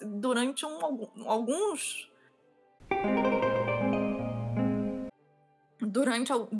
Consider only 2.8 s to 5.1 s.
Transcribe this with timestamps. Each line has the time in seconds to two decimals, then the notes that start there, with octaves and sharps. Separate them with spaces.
2.91 G4
3.04 G#3 C4
3.17 A#4
3.25 C5
3.32 A#4
3.42 A#2 C5
3.56 C5
3.68 D5
3.81 G#3 C4
3.93 D#5
4.19 A#2
4.57 G#3 C4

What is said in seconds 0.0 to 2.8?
Durante um, alguns.